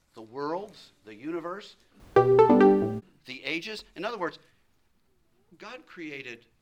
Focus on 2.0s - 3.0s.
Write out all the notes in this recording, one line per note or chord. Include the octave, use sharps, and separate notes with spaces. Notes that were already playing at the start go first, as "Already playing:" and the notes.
B2 G4
A4
G3 B3 D4
G4
A2